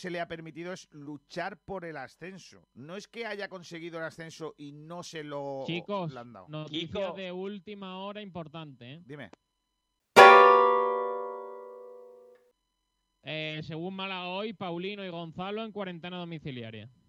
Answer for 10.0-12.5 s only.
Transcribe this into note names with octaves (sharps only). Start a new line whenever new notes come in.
A#3 F#4 G4 B4 C#5 D5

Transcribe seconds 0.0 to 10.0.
se le ha permitido es luchar por el ascenso. No es que haya conseguido el ascenso y no se lo Chicos, le han dado. noticia de última hora importante, ¿eh? Dime.